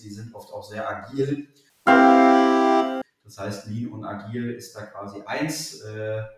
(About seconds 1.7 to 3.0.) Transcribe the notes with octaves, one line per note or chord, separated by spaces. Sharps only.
C4 E4 G4 F5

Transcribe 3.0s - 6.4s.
Das heißt, Lean und Agil ist da quasi eins äh,